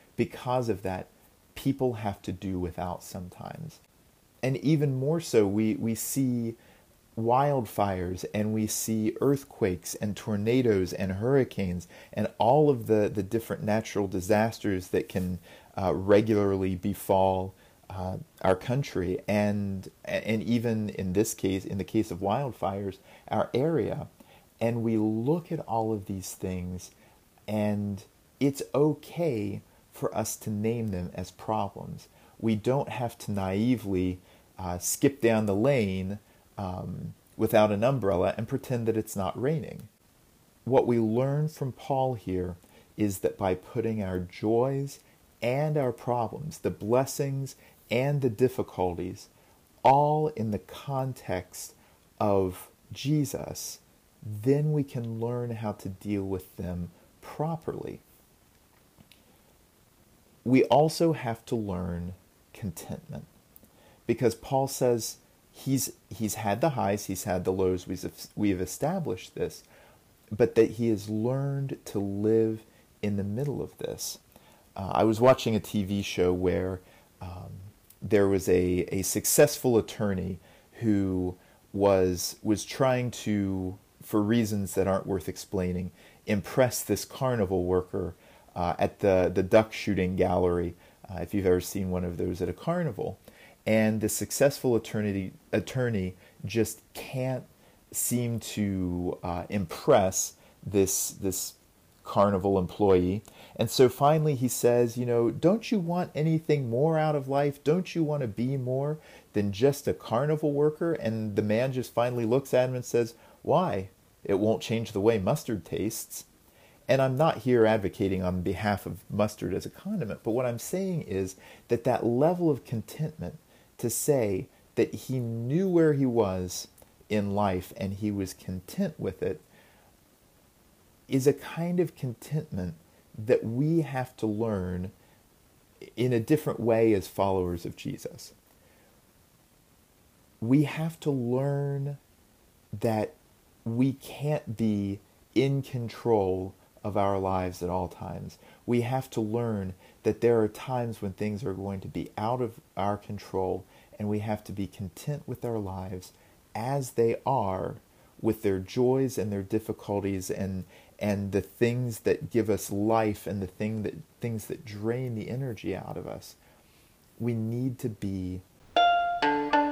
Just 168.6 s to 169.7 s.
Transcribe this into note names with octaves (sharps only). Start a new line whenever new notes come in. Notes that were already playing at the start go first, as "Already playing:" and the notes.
F5
D3
D4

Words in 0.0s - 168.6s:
Because of that, people have to do without sometimes. And even more so, we, we see wildfires and we see earthquakes and tornadoes and hurricanes and all of the, the different natural disasters that can uh, regularly befall uh, our country and and even in this case in the case of wildfires our area. And we look at all of these things and it's okay for us to name them as problems. We don't have to naively uh, skip down the lane um, without an umbrella and pretend that it's not raining. What we learn from Paul here is that by putting our joys and our problems, the blessings and the difficulties, all in the context of Jesus, then we can learn how to deal with them properly. We also have to learn contentment because Paul says he's he's had the highs, he's had the lows. We've we've established this, but that he has learned to live in the middle of this. Uh, I was watching a TV show where um, there was a a successful attorney who was was trying to, for reasons that aren't worth explaining, impress this carnival worker uh, at the the duck shooting gallery. Uh, if you've ever seen one of those at a carnival, and the successful attorney attorney just can't seem to uh, impress this this carnival employee. And so finally he says you know don't you want anything more out of life? Don't you want to be more than just a carnival worker? And the man just finally looks at him and says why? It won't change the way mustard tastes. And I'm not here advocating on behalf of mustard as a condiment, but what I'm saying is that that level of contentment to say that he knew where he was in life and he was content with it is a kind of contentment that we have to learn in a different way as followers of Jesus. We have to learn that we can't be in control of our lives at all times. We have to learn that there are times when things are going to be out of our control and we have to be content with our lives as they are with their joys and their difficulties and and the things that give us life and the thing that things that drain the energy out of us we need to be